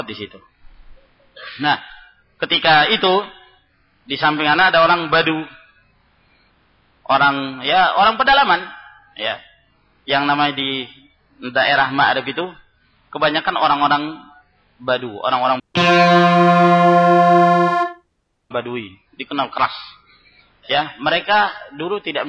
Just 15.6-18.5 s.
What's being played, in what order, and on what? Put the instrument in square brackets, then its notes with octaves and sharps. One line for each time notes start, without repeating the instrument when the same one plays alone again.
[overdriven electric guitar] F3 [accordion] F4